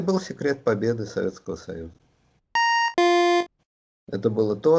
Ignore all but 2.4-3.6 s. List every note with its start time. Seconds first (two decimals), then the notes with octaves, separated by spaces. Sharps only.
2.55 A#5
2.98 F4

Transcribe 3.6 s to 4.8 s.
Это было то,